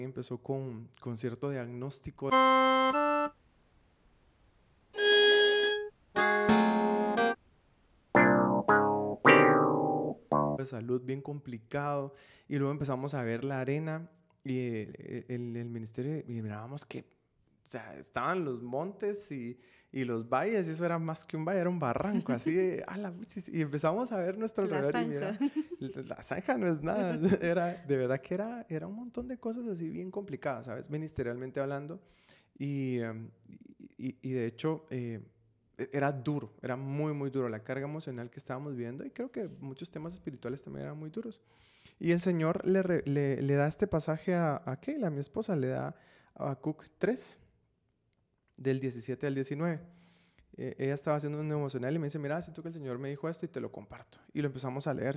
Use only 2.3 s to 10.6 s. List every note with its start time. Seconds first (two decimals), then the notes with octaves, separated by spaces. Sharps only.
2.31 C4 C6
2.93 D4 E6
4.97 G#4 G#6
6.16 G#3 F#4 G#4 F5
6.49 F#3 A3 C4 F4
7.17 A#3 G4
8.15 C2 A#2 D4
8.68 G#2 C#3 G#3
9.25 B2 D3 D#3 C4 C#4 G4
10.32 D2